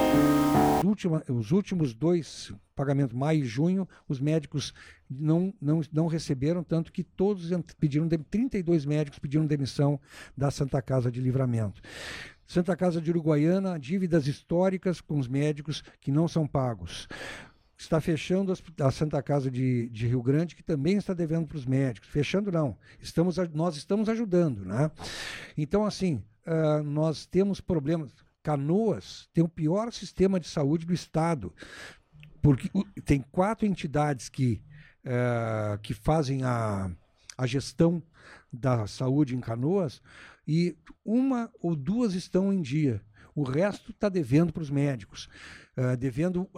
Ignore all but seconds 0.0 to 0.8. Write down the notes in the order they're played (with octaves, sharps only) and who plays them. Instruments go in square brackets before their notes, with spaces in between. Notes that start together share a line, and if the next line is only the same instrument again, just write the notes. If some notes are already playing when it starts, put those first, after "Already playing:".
Already playing: [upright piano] D2 [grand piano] C4 D#4
[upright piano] D3
D2